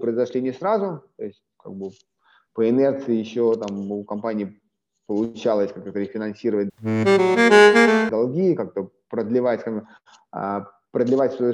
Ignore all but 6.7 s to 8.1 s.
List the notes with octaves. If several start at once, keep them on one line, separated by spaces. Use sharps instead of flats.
A2
G3
F#3
A#3
G#3
A#3
A3